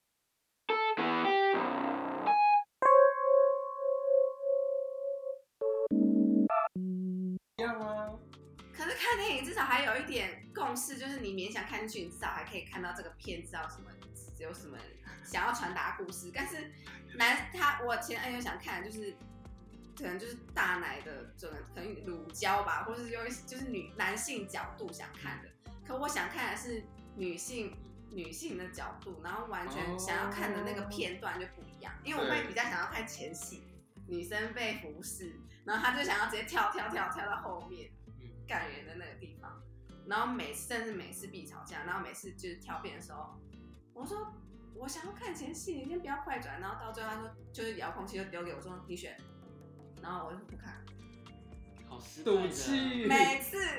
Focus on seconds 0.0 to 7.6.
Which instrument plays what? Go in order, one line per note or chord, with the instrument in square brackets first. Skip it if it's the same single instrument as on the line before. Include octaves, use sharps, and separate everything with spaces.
[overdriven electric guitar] A4
E3 B3
G4
B1 F#2
G#5
[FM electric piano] C5 C#5
[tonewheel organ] A4 C#5
G#3 A#3 C#4 D#4
E5 F5 A5 D6 E6
F#3